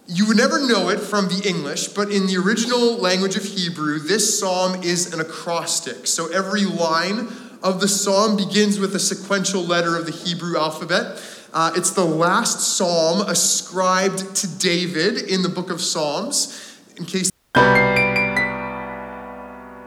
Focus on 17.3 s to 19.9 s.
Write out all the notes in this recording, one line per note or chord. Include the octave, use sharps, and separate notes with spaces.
C2 B2 G3 B3 G6
C7
D7
D7
B6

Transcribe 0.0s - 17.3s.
You would never know it from the English, but in the original language of Hebrew, this psalm is an acrostic. So every line of the psalm begins with a sequential letter of the Hebrew alphabet. Uh, it's the last psalm ascribed to David in the book of Psalms in case